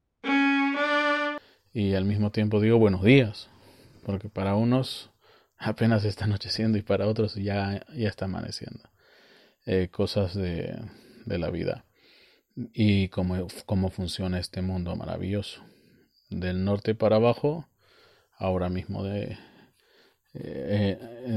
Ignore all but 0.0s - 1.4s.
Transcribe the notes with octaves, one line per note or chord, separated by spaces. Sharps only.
C#4
D4